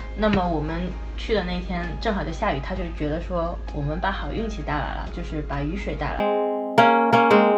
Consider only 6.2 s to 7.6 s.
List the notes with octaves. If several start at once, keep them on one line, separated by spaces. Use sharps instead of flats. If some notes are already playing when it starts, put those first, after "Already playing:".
Already playing: G#3 C4
A#3 C#4
A#3 C#4
G#3 C4